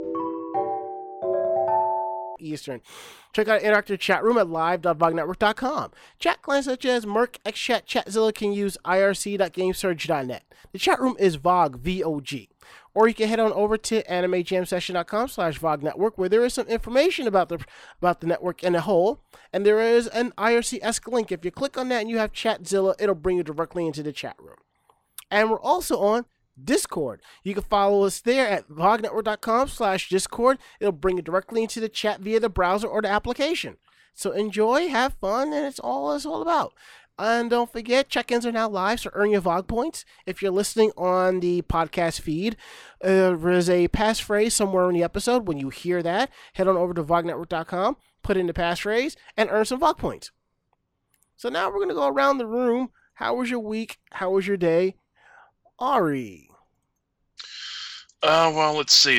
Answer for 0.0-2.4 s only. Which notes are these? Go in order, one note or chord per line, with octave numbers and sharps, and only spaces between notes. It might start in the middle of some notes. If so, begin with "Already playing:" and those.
Already playing: E4 G4 B4 D5
C#6
B5
F#4 A4 D5 G5
F#4 C#5 E5
D5
E5
G5
A5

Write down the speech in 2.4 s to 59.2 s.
Eastern. Check out our interactive chat room at live.vognetwork.com. Chat clients such as mIRC, XChat, Chatzilla can use irc.gamesurge.net. The chat room is VOG, V-O-G. Or you can head on over to animejamsession.com slash VOG network where there is some information about the about the network in a whole. And there is an IRC-esque link. If you click on that and you have Chatzilla, it'll bring you directly into the chat room. And we're also on Discord. You can follow us there at vognetwork.com slash Discord. It'll bring you directly into the chat via the browser or the application. So enjoy, have fun, and it's all it's all about. And don't forget, check-ins are now live, so earn your VOG points. If you're listening on the podcast feed, uh, there is a passphrase somewhere in the episode. When you hear that, head on over to vognetwork.com, put in the passphrase, and earn some VOG points. So now we're going to go around the room. How was your week? How was your day? Ari. Uh, well, let's see.